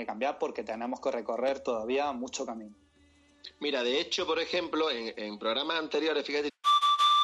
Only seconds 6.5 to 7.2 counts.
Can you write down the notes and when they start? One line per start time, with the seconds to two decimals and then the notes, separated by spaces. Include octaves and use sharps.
6.65 D6
6.82 D6
6.98 D6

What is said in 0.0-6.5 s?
que cambiar porque tenemos que recorrer todavía mucho camino. Mira, de hecho, por ejemplo, en, programas anteriores, fíjate